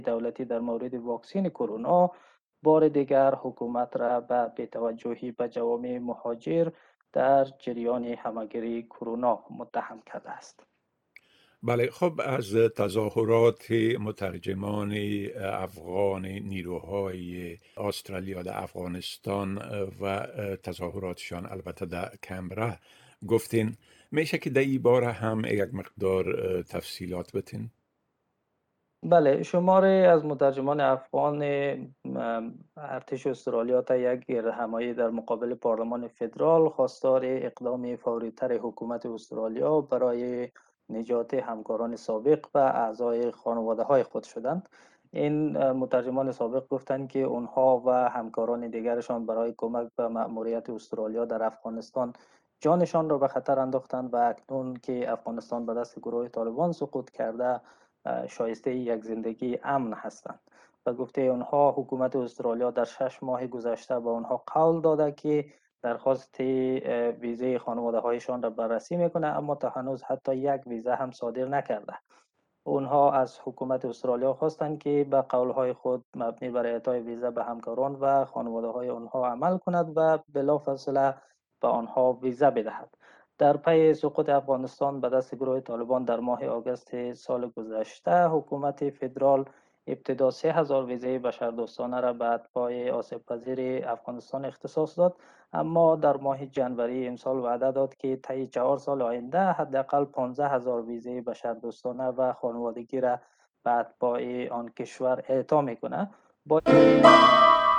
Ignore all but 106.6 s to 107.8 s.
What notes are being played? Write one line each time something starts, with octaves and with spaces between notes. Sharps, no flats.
D3 A#3 C4 E4
D#5 E5 B5 C#6 D6 G6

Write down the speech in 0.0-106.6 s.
دولتی در مورد واکسین کرونا بار دیگر حکومت را به بیتوجهی به جوامع مهاجر در جریان همگیری کرونا متهم کرده است. بله خب از تظاهرات مترجمان افغان نیروهای استرالیا در افغانستان و تظاهراتشان البته در کمبره گفتین میشه که در این باره هم یک مقدار تفصیلات بتین؟ بله شماره از مترجمان افغان ارتش استرالیا تا یک گردهمایی در مقابل پارلمان فدرال خواستار اقدام فوریتر حکومت استرالیا برای نجات همکاران سابق و اعضای خانواده های خود شدند. این مترجمان سابق گفتند که اونها و همکاران دیگرشان برای کمک به مأموریت استرالیا در افغانستان جانشان را به خطر انداختند و اکنون که افغانستان به دست گروه طالبان سقوط کرده شایسته یک زندگی امن هستند. و گفته اونها حکومت استرالیا در شش ماه گذشته به اونها قول داده که درخواست ویزه خانواده هایشان را بررسی می‌کنه اما تا هنوز حتی یک ویزه هم صادر نکرده. اونها از حکومت استرالیا خواستند که به قولهای خود مبنی بر اعطای ویزه به همکاران و خانواده های آنها عمل کند و بلافاصله به آنها ویزه بدهد. در پی سقوط افغانستان به دست گروه طالبان در ماه آگست سال گذشته حکومت فدرال ابتدا هزار ویزه بشردوستانه را به اتباع آسیب پذیر افغانستان اختصاص داد. اما در ماه جنوری امسال وعده داد که طی چهار سال آینده حداقل 15 هزار ویزه بشردوستانه و خانوادگی را به اتباع آن کشور اعطا می‌کنه با